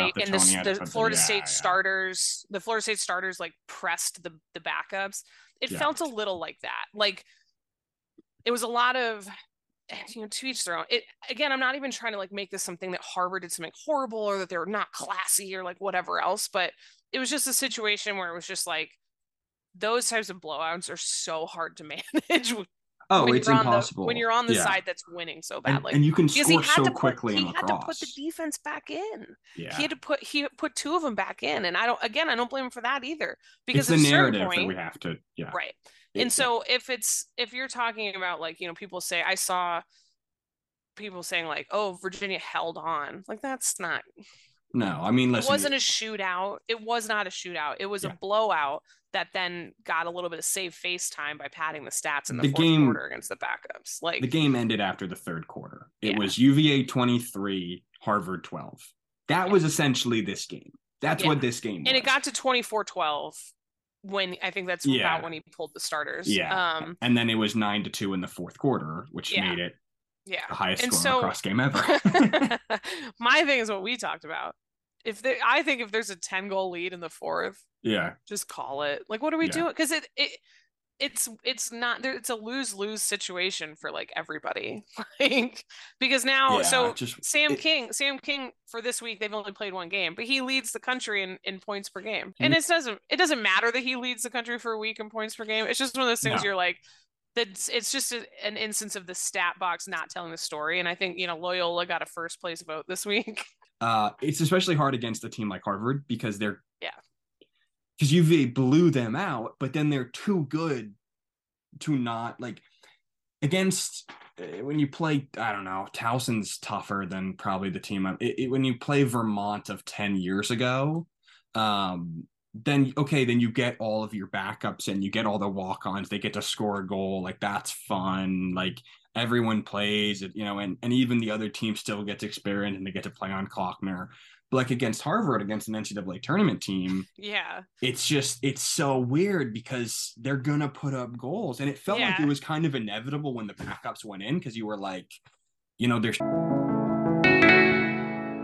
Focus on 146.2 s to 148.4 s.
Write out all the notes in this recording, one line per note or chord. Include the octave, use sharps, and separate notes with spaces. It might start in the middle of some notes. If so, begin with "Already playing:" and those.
Already playing: C#3 A3 E4
E3
C#3
A3
E4
E3
C#3 F#4
A3 E4
F#4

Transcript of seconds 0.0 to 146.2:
enough. They, and the, the Florida yeah, State yeah. starters, the Florida State starters like pressed the the backups. It yeah. felt a little like that. Like it was a lot of you know to each their own. It again, I'm not even trying to like make this something that Harvard did something horrible or that they're not classy or like whatever else, but it was just a situation where it was just like those types of blowouts are so hard to manage. Oh, it's impossible the, when you're on the yeah. side that's winning so badly, and, and you can score so put, quickly. He had to put the defense back in. Yeah. he had to put he put two of them back in, and I don't. Again, I don't blame him for that either because it's the narrative point, that we have to. Yeah, right. And so if it's if you're talking about like you know people say I saw people saying like oh Virginia held on like that's not no, I mean, listen, it wasn't a shootout. It was not a shootout. It was yeah. a blowout that then got a little bit of save face time by padding the stats in the, the game, quarter against the backups. Like the game ended after the third quarter. It yeah. was UVA 23, Harvard 12. That yeah. was essentially this game. That's what this game was. And it got to 24 12 when I think that's about when he pulled the starters. Yeah. Um, and then it was nine to two in the fourth quarter, which made it yeah. the highest and score so, across game ever. my thing is what we talked about. If there, I think if there's a ten goal lead in the fourth, yeah, just call it. Like, what are we yeah. doing? Because it it it's it's not there. It's a lose lose situation for like everybody. like because now, yeah, so just, Sam it, King, Sam King for this week they've only played one game, but he leads the country in in points per game, and it doesn't it doesn't matter that he leads the country for a week in points per game. It's just one of those things no. you're like that's it's just a, an instance of the stat box not telling the story. And I think you know Loyola got a first place vote this week. Uh, it's especially hard against a team like Harvard because they're yeah because UVA blew them out, but then they're too good to not like against uh, when you play. I don't know. Towson's tougher than probably the team. It, it, when you play Vermont of ten years ago, um, then okay, then you get all of your backups and you get all the walk-ons. They get to score a goal, like that's fun. Like everyone plays it, you know, and and even the other team still gets experience and they get to play on Klockner. But like against Harvard, against an NCAA tournament team, yeah, it's just it's so weird because they're gonna put up goals, and it felt yeah. like it was kind of inevitable when the backups went in because you were like, you know, they're,